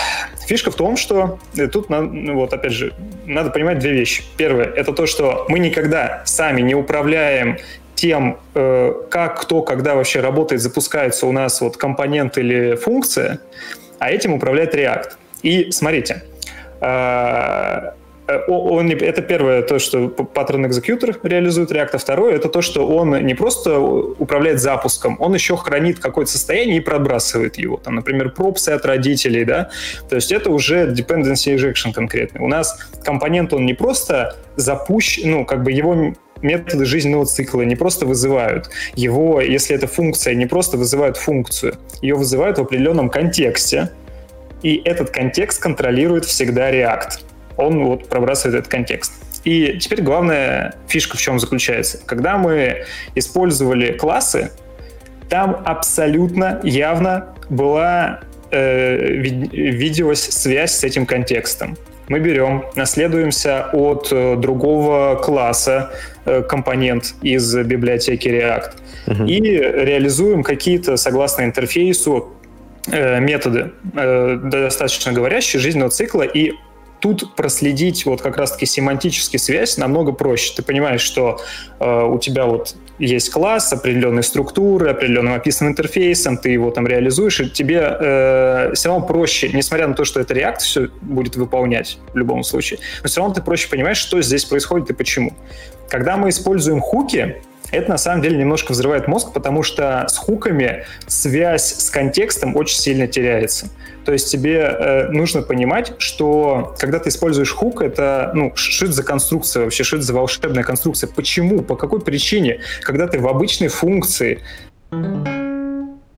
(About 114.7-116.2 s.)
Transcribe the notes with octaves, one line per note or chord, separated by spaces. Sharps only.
E3
G3
D3
C#4